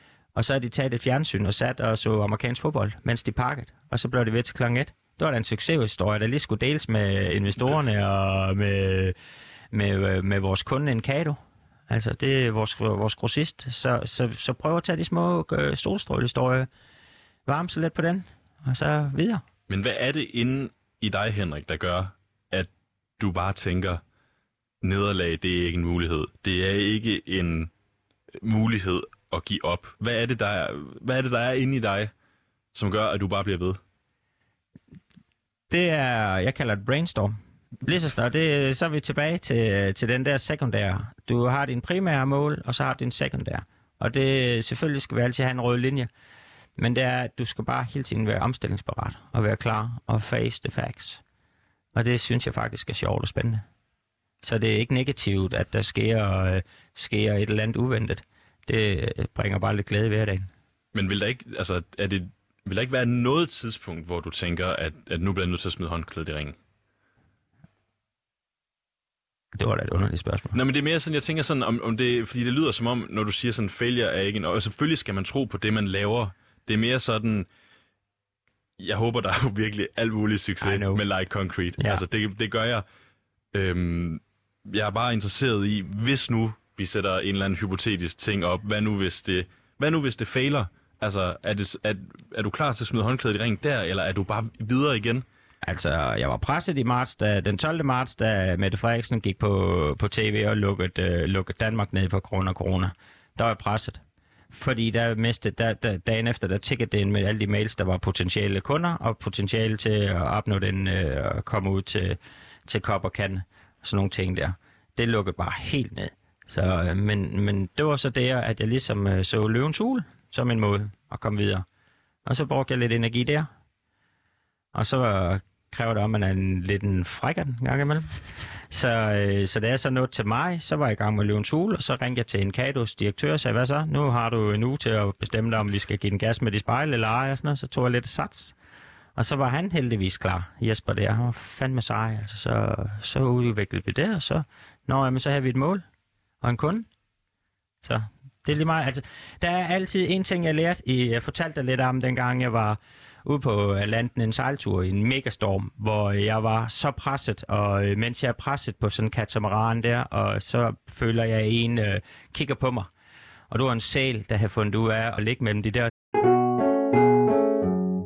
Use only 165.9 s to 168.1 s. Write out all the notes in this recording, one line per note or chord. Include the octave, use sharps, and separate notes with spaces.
G#4
B2 F#4
A3 C#4
B2 G#4
A3 C#4
F#2